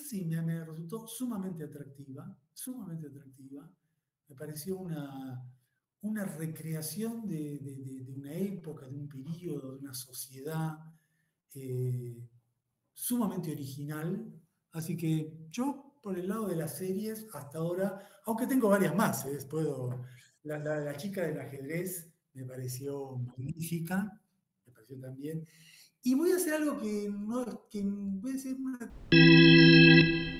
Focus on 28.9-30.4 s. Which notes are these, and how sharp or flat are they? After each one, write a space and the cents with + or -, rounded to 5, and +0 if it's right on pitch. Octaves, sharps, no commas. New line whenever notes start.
E3 -15 C4 +10 E4 +15